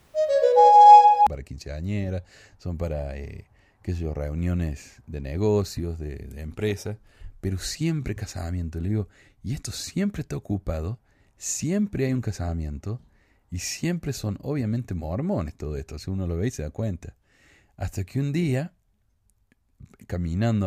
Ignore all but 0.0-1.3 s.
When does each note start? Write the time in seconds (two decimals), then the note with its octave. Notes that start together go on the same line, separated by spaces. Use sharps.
0.14 D#5
0.28 C#5
0.41 B4
0.55 G#5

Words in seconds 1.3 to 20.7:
para quinceañeras, son para, eh, qué sé yo, reuniones de negocios, de, empresas, pero siempre casamiento. Le digo, y esto siempre está ocupado, siempre hay un casamiento, y siempre son obviamente mormones todo esto, si uno lo ve y se da cuenta. Hasta que un día, caminando